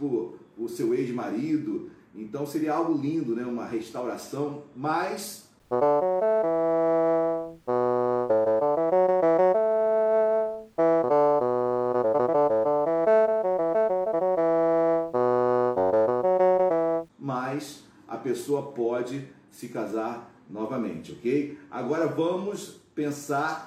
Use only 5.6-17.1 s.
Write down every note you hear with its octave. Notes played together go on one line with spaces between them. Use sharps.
B2
D3
F#3
A3
E3
B2
A2
A2
D3
E3
F#3
F#3
E3
F#3
A3
E3
B2
D3
B2
B2
A2
D3
B2
E3
D3
A2
D3
E3
A3
A3
F#3
E3
A3
F#3
A3
E3
F#3
E3
B2
F#2
A2
B2
F#3
F#3
F#3
E3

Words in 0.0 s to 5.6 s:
para o seu ex-marido, então seria algo lindo, né? uma restauração, mas,